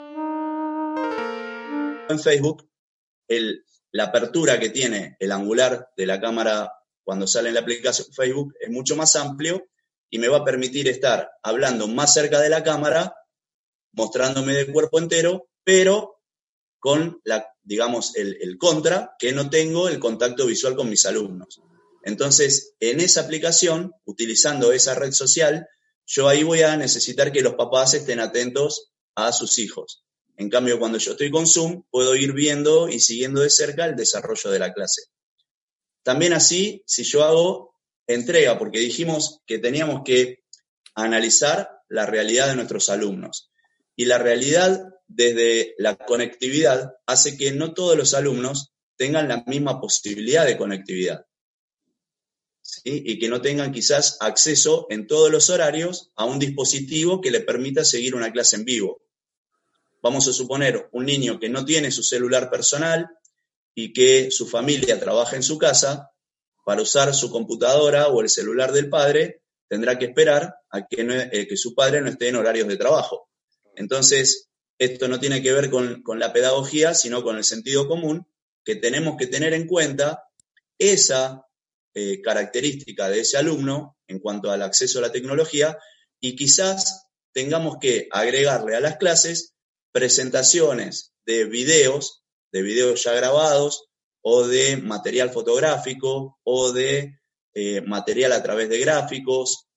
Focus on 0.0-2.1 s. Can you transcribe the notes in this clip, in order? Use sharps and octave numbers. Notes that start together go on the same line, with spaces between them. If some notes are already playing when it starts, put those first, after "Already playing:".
Already playing: D4
D#4
C5
A#4
A4
A#3 A#4
D4